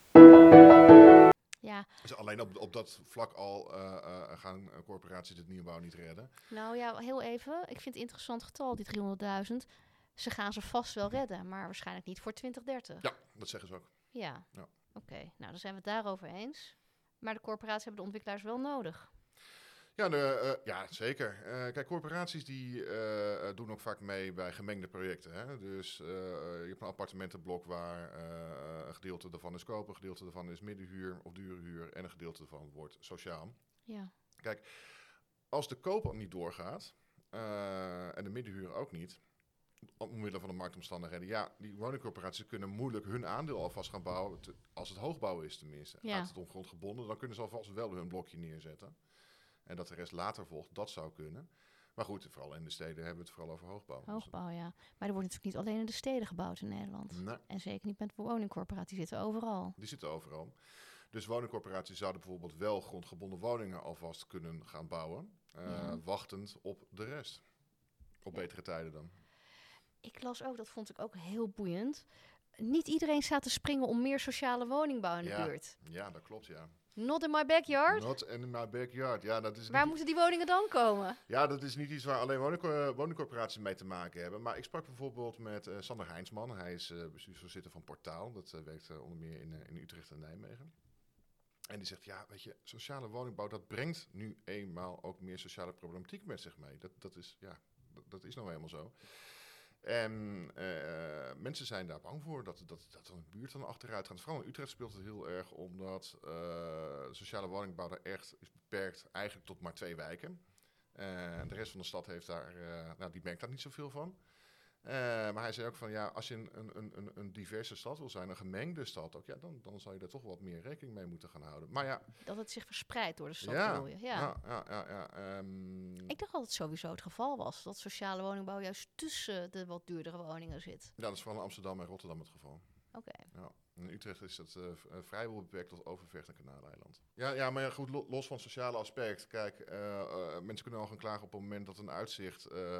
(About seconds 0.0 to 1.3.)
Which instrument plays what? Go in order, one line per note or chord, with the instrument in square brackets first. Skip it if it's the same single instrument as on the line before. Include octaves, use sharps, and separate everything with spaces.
[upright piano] E3 [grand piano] B4 E5
[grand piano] B4 E5
[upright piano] E3 [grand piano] D5 F#5
[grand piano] B4 E5
[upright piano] E3 [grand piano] A4 D5
[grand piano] F#4